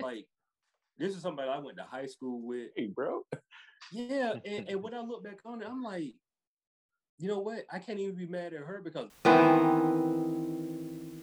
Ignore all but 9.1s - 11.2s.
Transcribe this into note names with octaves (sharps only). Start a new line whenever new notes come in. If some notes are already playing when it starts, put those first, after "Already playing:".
D#3 E3 B3 C4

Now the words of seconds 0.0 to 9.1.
like this is somebody I went to high school with. Hey, bro. Yeah, and, and when I look back on it, I'm like, you know what? I can't even be mad at her because